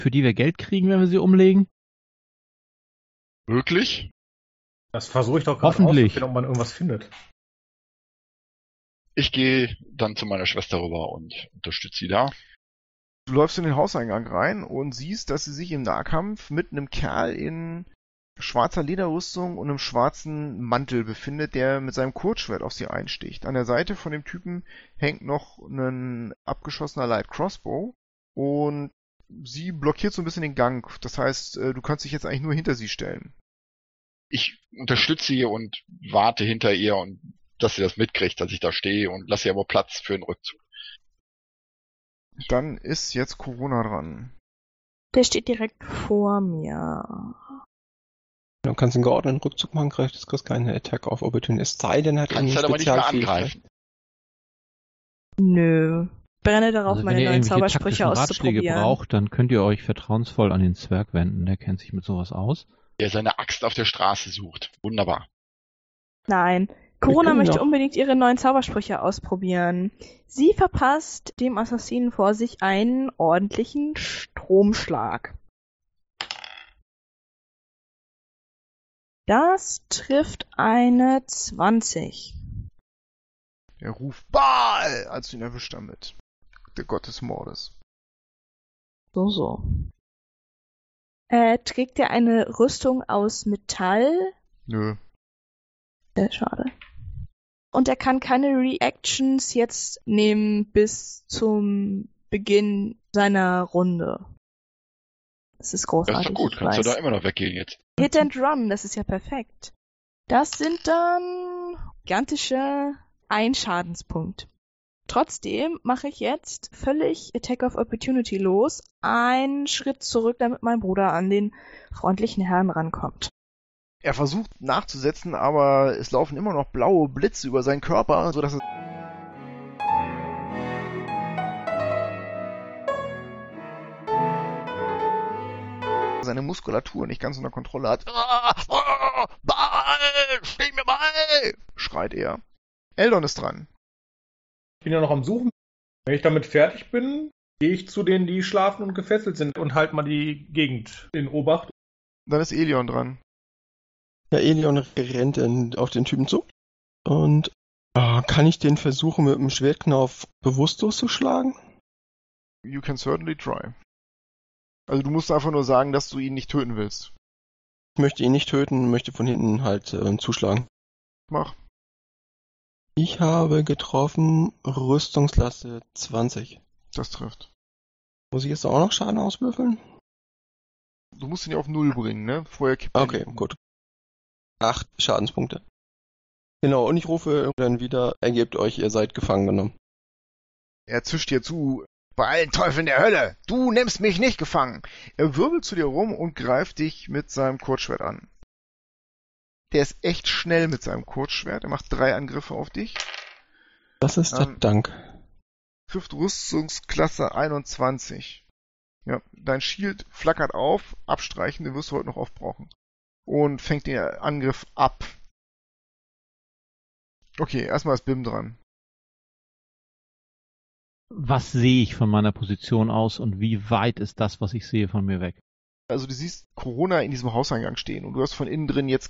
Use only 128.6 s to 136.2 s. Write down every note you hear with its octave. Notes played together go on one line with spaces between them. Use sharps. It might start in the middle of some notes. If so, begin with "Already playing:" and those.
Already playing: F#5 G#5
F#2 E3 A3 E4
C#3 G#3 B3
G#5
E2 C#3 F#3 A5
E2 B2 G#3 D#4 F#4
A2 E3 G#3 D#4 G#5
F#5
G#2 D#3 F#3 C#4 E5
D#5
E5
B2 F#3 B3 D#4
E2 B2 A3 C#5
D#3 A3 E4
D#2 C#3 E3 B3 E4 A4
F#2 D#3 F#3 B4
A4
G#4
A4
G#2 F#3 B3
B4
D#3 G#3 C#4 F#4 A4
G#4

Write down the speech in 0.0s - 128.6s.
für die wir Geld kriegen, wenn wir sie umlegen? Wirklich? Das versuche ich doch gerade Hoffentlich. ob man irgendwas findet. Ich gehe dann zu meiner Schwester rüber und unterstütze sie da. Du läufst in den Hauseingang rein und siehst, dass sie sich im Nahkampf mit einem Kerl in schwarzer Lederrüstung und einem schwarzen Mantel befindet, der mit seinem Kurzschwert auf sie einsticht. An der Seite von dem Typen hängt noch ein abgeschossener Light Crossbow und sie blockiert so ein bisschen den Gang. Das heißt, äh, du kannst dich jetzt eigentlich nur hinter sie stellen. Ich unterstütze sie und warte hinter ihr und dass sie das mitkriegt, dass ich da stehe und lasse ihr aber Platz für den Rückzug. Dann ist jetzt Corona dran. Der steht direkt vor mir. Du kannst einen geordneten Rückzug machen, kriegst du kriegst keine Attack of Opportunity. Es sei denn, er hat Kannst irgendwie halt aber nicht mehr Spezialfähigkeit. angreifen. Nö. Brenne darauf, Also wenn meine ihr neuen irgendwelche Zaubersprüche taktischen Ratschläge auszuprobieren. braucht, dann könnt ihr euch vertrauensvoll an den Zwerg wenden. Der kennt sich mit sowas aus. Der seine Axt auf der Straße sucht. Wunderbar. Nein. Corona möchte doch- unbedingt ihre neuen Zaubersprüche ausprobieren. Sie verpasst dem Assassinen vor sich einen ordentlichen Stromschlag. Das trifft eine 20. Er ruft Baal, als du ihn erwischt damit. Der Gott des Mordes. So, so. Äh, trägt er eine Rüstung aus Metall? Nö. Sehr schade. Und er kann keine Reactions jetzt nehmen bis zum Beginn seiner Runde. Das ist Das großartig. ist doch gut. Kannst du weiß. da immer noch weggehen jetzt. Hit and Run, das ist ja perfekt. Das sind dann gigantische ein Schadenspunkt. Trotzdem mache ich jetzt völlig Attack of Opportunity los, einen Schritt zurück, damit mein Bruder an den freundlichen Herrn rankommt. Er versucht nachzusetzen, aber es laufen immer noch blaue Blitze über seinen Körper, sodass er